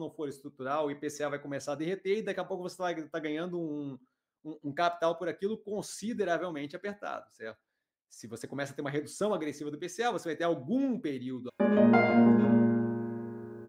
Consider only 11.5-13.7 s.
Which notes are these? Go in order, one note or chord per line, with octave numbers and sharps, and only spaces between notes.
G#3 D5
A#2 D#5
A#3 F5
A#2
G#3
A#2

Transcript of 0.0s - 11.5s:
não for estrutural, o IPCA vai começar a derreter e daqui a pouco você vai estar tá ganhando um, um, um, capital por aquilo consideravelmente apertado, certo? Se você começa a ter uma redução agressiva do IPCA, você vai ter algum período